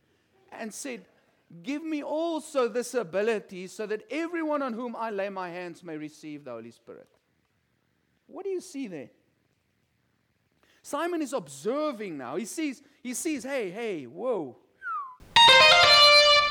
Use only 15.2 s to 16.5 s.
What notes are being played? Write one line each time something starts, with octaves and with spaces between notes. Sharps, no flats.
A#5
C5
D#5
F5
D5